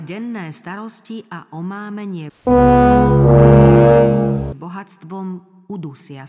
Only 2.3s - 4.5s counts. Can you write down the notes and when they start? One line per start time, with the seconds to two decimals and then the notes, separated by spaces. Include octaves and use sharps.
2.48 C#2 B3
3.24 A#2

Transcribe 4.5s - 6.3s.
bohatstvom udusia